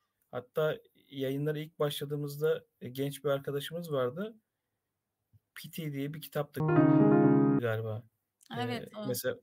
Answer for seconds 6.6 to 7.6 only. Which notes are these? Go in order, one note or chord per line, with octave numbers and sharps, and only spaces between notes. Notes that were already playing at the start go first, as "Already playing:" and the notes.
Already playing: D#3
F4
C#3 D#4
G#3
F4
C#3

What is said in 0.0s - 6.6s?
hatta yayınlara ilk başladığımızda e, genç bir arkadaşımız vardı. PT diye bir kitaptı